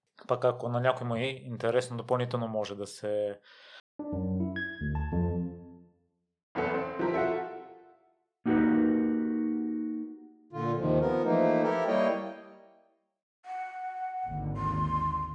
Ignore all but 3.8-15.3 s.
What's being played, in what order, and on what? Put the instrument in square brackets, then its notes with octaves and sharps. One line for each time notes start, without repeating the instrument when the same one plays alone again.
[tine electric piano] D4
F#2
E4
G#6
D2
A5
F2
[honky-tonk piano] F#1 E2 B3 A4
C4
F3 C4 E4 G4 A#4
F4 F#4 A4 E5
[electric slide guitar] A#3 D#4 F#4 G4 A#4 B4
[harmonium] A#2 D3 F4
D#2 C3 D#3 F3
F3 B3 A#4
E3 F3 A3 A#3 D#4
E4 G4 A4 A#4
G3 A#3 E4 C#5 D#5 G5
[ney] F#5
[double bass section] G#1 D#2 D3
[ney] C6